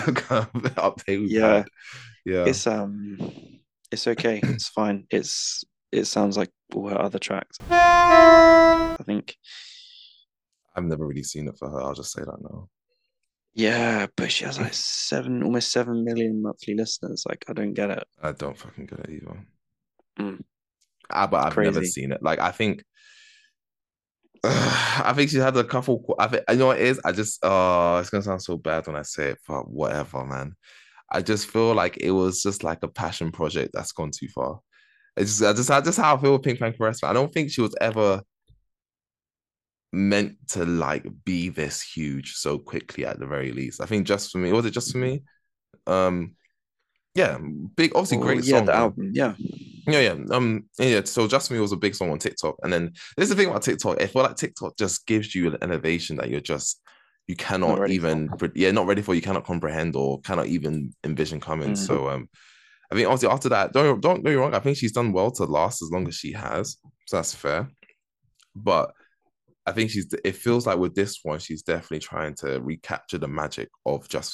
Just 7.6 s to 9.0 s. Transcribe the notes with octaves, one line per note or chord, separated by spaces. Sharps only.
F4
E4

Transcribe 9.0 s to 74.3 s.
I think. I've never really seen it for her. I'll just say that now. Yeah, but she has like seven, almost seven million monthly listeners. Like, I don't get it. I don't fucking get it either. Mm. Ah, but I've Crazy. never seen it. Like, I think, I think she had a couple. I think you know what it is. I just, oh, it's gonna sound so bad when I say it, but whatever, man. I just feel like it was just like a passion project that's gone too far. It's just, I just, I just how I feel with PinkPantheress. I don't think she was ever meant to like be this huge so quickly at the very least. I think just for me, was it just for me? Um, yeah, big, obviously great yeah, song. The album, yeah, yeah, yeah. Um, yeah. So just for me was a big song on TikTok, and then there's the thing about TikTok. I feel like TikTok just gives you an innovation that you're just you cannot even, for. yeah, not ready for. You cannot comprehend or cannot even envision coming. Mm-hmm. So um, I mean, obviously after that, don't don't get me wrong. I think she's done well to last as long as she has, so that's fair. But I think she's. It feels like with this one, she's definitely trying to recapture the magic of Just